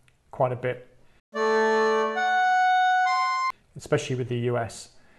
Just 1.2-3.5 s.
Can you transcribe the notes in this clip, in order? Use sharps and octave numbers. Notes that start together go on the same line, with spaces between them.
A3 D5
F#5
C6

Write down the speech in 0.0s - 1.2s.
quite a bit,